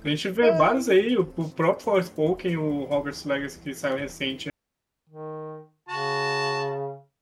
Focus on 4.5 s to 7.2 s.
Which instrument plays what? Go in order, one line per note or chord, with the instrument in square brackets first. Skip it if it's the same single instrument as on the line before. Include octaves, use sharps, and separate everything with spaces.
[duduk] D#3
[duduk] C#3 [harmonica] F#4 A5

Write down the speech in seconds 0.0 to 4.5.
A gente vê vários aí, o, o próprio Forspoken, o Hogwarts Legacy que saiu recente